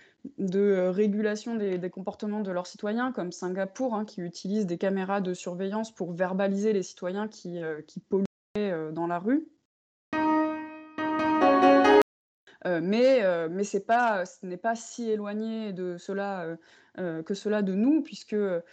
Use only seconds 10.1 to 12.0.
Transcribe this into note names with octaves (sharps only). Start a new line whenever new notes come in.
D#4
D#4
D#4
C#4 F#4
C#4 F#4
D#4 G#4